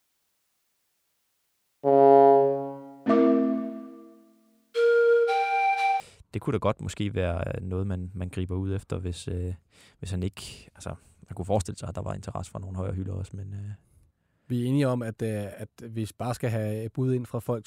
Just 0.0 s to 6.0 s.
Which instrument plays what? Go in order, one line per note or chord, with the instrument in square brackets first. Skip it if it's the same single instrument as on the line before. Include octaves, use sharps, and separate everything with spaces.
[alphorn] C#3
[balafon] A3 C4 E4 A#4 E5 D6
[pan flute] A#4
G5
G5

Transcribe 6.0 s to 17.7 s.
det kunne da godt måske være noget, man, man griber ud efter, hvis, øh, hvis han ikke... Altså, man kunne forestille sig, at der var interesse fra nogle højere hylder også, men... Øh, vi er enige om, at, øh, at vi bare skal have bud ind fra folk,